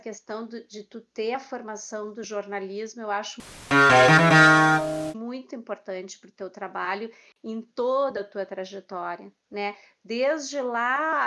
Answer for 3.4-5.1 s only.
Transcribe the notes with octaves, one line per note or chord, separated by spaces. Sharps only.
C#3
B2
D#3
E3
D#3